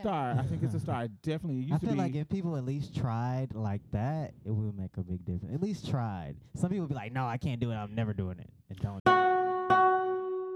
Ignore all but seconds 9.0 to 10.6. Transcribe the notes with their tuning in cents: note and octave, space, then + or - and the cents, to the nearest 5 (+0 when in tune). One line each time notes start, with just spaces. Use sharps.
F#4 -5
F#4 +15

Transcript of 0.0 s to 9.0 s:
start. I think it's a start. Definitely, it used I to feel be. like if people at least tried like that, it would make a big difference. At least tried. Some people be like, "No, I can't do it. I'm never doing it," and don't.